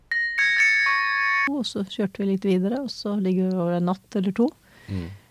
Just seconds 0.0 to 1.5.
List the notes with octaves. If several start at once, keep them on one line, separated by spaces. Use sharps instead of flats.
A#6
G#6 C#7
G#6 A6 C#7
C#6